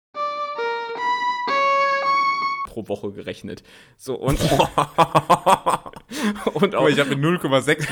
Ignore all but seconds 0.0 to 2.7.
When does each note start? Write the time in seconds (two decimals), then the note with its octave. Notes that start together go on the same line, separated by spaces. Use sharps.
0.16 D5
0.57 A#4
0.98 B5
1.47 C#5
2.05 C#6